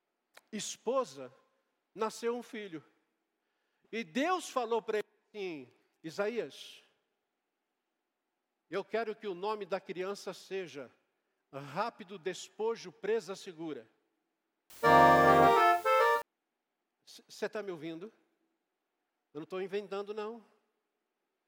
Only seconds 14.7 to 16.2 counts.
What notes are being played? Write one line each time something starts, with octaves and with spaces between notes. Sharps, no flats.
F2 D#3 A#3 A#4 D5
G4 A#4
G4 A#4
F4 A4
A4 C5
A#4 D5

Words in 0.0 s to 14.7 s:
esposa, nasceu um filho. E Deus falou para ele assim: Isaías, Eu quero que o nome da criança seja Rápido Despojo Presa Segura.